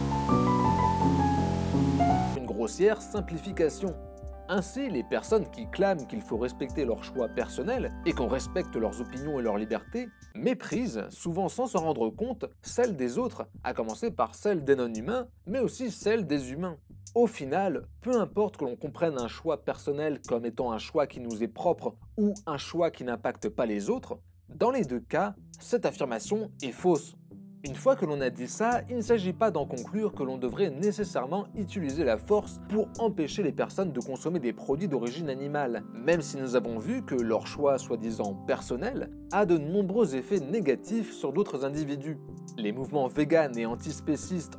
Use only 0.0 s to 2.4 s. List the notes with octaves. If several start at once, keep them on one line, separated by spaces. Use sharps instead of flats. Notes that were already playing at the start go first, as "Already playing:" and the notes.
Already playing: C#2
A5
B2 F#3 B3 D4 D6
B5
B5
F1 A5
B5
A5
F2 C#3 A5
G#5
F1
F2 C#3
F5
B1 F#5